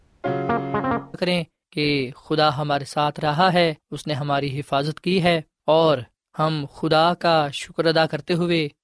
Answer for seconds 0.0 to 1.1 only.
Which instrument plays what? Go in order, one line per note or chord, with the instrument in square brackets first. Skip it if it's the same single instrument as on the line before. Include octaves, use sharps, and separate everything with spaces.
[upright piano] C#3 F#3 C#4 F4
[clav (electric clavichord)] A#3
G#3
C4
A#3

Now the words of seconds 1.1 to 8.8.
کریں کہ خدا ہمارے ساتھ رہا ہے، اس نے ہماری حفاظت کی ہے اور ہم خدا کا شکر ادا کرتے ہوئے